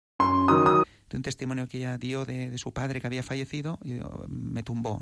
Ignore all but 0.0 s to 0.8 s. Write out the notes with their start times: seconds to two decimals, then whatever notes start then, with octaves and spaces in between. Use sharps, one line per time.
0.19 F#2 C6
0.48 D#3 F#3 D#6
0.66 D#6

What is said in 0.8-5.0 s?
de un testimonio que ella dio de, su padre que había fallecido, y me tumbó,